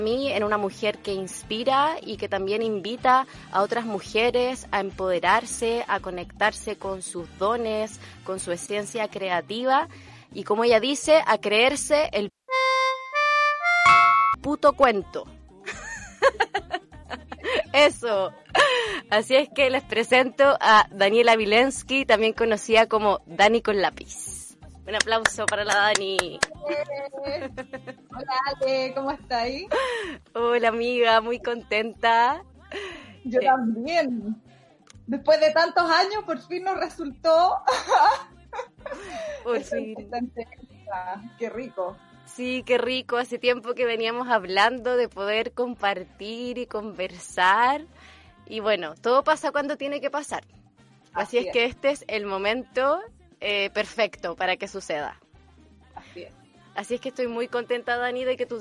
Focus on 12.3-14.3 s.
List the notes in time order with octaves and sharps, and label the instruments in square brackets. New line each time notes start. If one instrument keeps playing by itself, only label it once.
[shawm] C5
D5
F5
[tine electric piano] C#6 E6